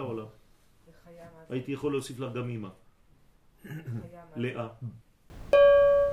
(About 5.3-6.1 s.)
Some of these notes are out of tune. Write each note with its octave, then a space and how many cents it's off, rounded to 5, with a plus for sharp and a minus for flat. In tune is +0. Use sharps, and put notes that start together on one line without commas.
C#5 +40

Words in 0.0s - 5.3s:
העולם. הייתי יכול להוסיף לך גם זה? לאה,